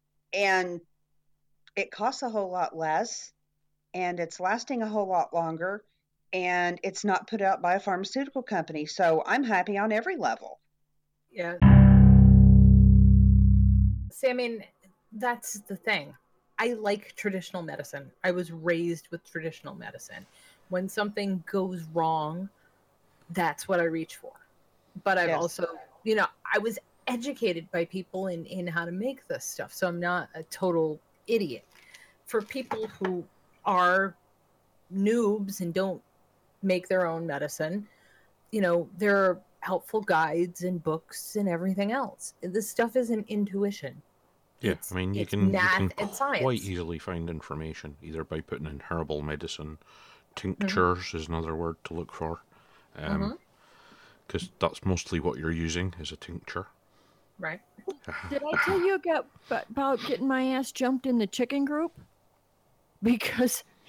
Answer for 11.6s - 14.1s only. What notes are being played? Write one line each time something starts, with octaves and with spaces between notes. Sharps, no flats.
C2 G2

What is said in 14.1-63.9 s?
See, I mean, that's the thing. I like traditional medicine. I was raised with traditional medicine. When something goes wrong, that's what I reach for. But I've Yes. also, you know, I was educated by people in in how to make this stuff. So I'm not a total idiot. For people who are noobs and don't make their own medicine, you know, there are helpful guides and books and everything else. This stuff isn't intuition. Yeah, It's- I mean, you it's can, you can and science. quite easily find information either by putting in herbal medicine. Mm-hmm. Tinctures is another word to look for, because that's mostly what you're using is a tincture. Right. Did I tell you about, about getting my ass jumped in the chicken group? Because,